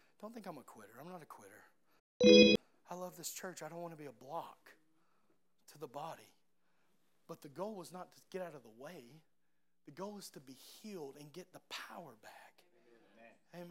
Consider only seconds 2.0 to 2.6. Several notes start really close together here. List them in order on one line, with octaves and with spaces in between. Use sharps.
B4 G#3 E4 G#4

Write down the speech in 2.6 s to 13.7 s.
I love this church. I don't want to be a block to the body. But the goal was not to get out of the way. The goal is to be healed and get the power back. Amen.